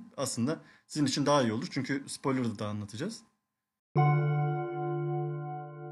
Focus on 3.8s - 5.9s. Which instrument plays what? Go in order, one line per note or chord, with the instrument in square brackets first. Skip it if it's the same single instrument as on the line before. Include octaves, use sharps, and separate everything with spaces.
[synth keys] D3 F4 F#5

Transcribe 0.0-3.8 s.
aslında sizin için daha iyi olur. Çünkü spoiler'ı da anlatacağız.